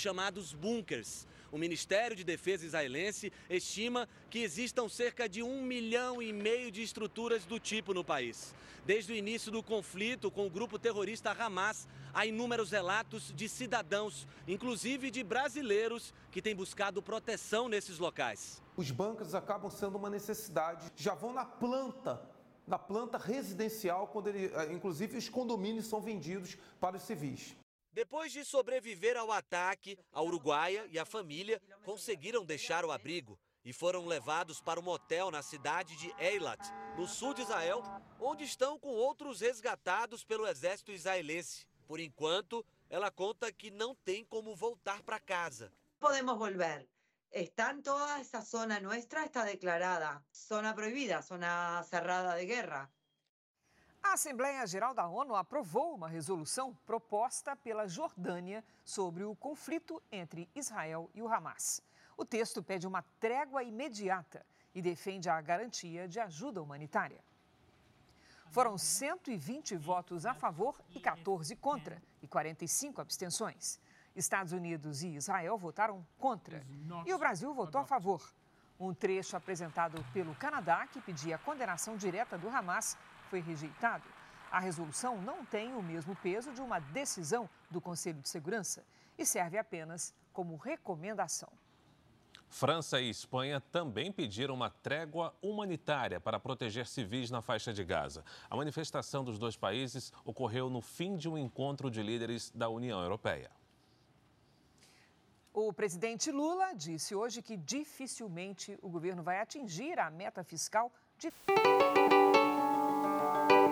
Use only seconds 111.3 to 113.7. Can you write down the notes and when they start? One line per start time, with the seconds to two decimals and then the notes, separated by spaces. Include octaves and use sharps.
111.48 G4
111.56 A4
111.65 D3 G4 B4
111.80 D3 A4 C#5
111.96 C#4 G4 B4
112.11 C#4 G4 B4
112.26 G3
112.34 A4 C#5
112.42 D3
112.57 C#4
112.73 G3
112.89 G3
113.04 G3
113.19 D3
113.35 G3
113.50 G3 G4 B4